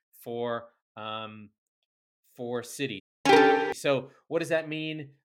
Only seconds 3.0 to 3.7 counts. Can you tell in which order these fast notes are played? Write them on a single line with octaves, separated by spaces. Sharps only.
C#4 G4 A#4 A4